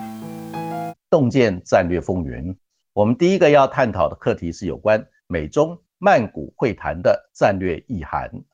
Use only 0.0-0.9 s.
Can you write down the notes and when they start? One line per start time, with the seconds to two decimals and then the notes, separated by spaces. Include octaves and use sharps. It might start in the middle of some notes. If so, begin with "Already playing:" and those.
Already playing: A2 G5
0.22 E3
0.54 E3 G#5
0.71 F5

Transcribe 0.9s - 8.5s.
《洞见战略风云》，我们第一个要探讨的课题是有关美中曼谷会谈的战略意涵。